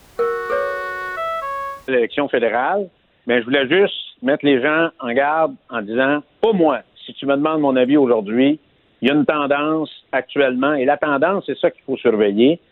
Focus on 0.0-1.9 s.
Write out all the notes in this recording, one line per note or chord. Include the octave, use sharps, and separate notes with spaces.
F#4 A#4
A4 B4 C#5
E5
C#5